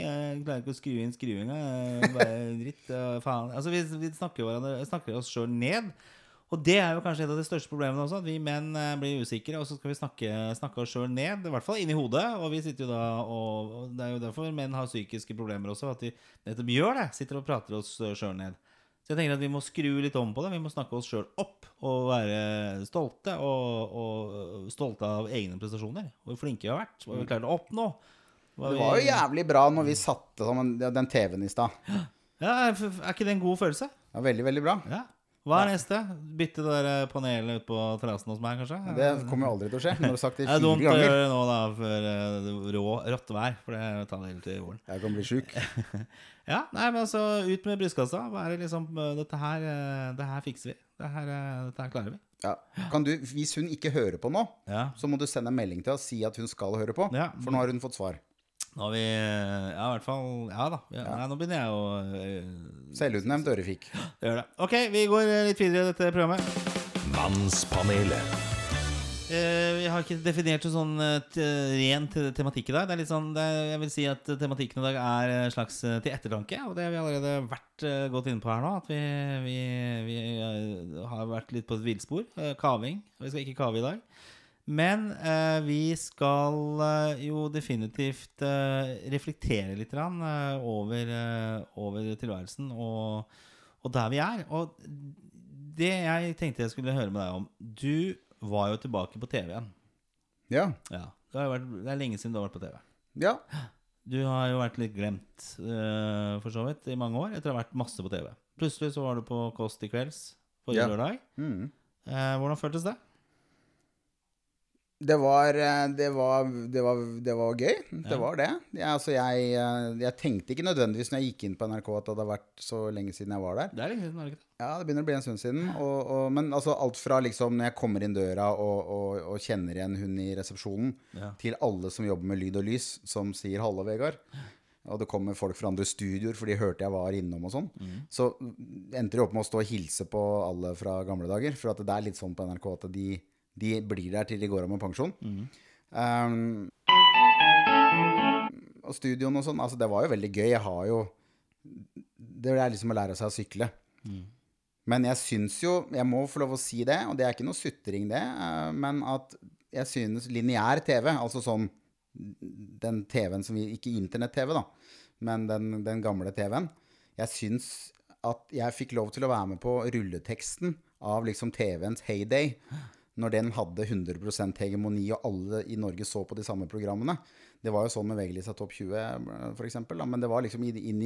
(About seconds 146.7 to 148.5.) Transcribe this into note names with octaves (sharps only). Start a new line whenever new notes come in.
F#3 B5
B3 A5
D#3 G#5
A3 C#4 A4
E3
A3 C#4